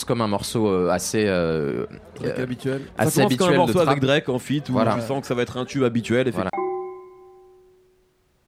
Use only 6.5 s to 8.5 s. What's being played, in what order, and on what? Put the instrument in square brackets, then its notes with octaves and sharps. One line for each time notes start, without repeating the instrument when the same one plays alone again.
[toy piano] F#4 G5